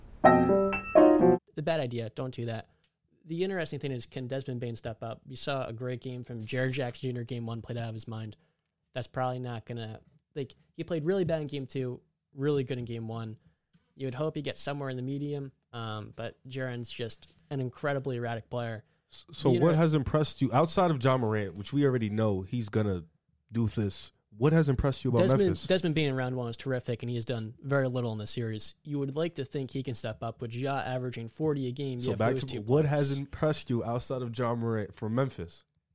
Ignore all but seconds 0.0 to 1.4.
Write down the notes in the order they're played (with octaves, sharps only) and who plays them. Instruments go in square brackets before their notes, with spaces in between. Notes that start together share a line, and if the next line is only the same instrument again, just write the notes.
[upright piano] F2 B2 D#5 G5 E6 A#6
G3
E7
D#4 F4 F#4 C#5 D#5
B2 F3 F#3